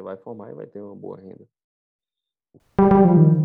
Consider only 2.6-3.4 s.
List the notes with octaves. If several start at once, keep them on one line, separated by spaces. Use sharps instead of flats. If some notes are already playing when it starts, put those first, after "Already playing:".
G3
G3
F3
D#3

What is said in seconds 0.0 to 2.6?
vai formar e vai ter uma boa renda. O